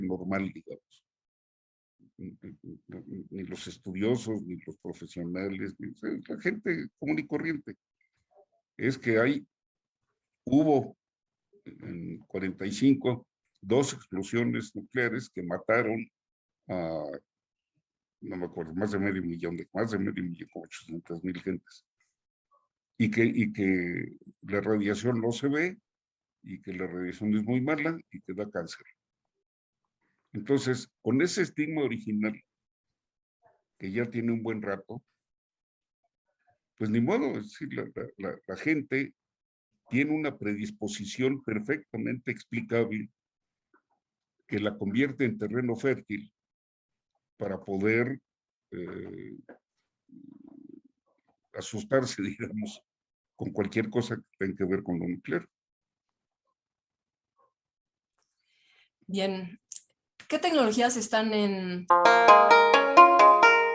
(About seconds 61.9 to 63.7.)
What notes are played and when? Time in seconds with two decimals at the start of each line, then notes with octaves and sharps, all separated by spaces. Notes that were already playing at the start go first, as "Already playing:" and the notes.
Already playing: F3
62.05 A#3
62.28 G#3
62.51 A#4
62.74 C#4
62.97 F4
63.19 G#3
63.43 A#4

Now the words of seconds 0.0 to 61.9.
normal, digamos, ni los estudiosos, ni los profesionales, ni la gente común y corriente. Es que hay, hubo en 45 dos explosiones nucleares que mataron a, no me acuerdo, más de medio millón, de, más de medio millón, 800 mil gentes. Y que, y que la radiación no se ve, y que la radiación es muy mala y que da cáncer. Entonces, con ese estigma original, que ya tiene un buen rato, pues ni modo, es decir, la, gente tiene una predisposición perfectamente explicable que la convierte en terreno fértil para poder eh, asustarse, digamos, con cualquier cosa que tenga que ver con lo nuclear. Bien, ¿Qué tecnologías están en,